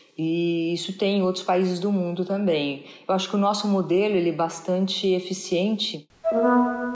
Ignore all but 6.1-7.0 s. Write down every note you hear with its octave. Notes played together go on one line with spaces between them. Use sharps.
E5
A#3
B3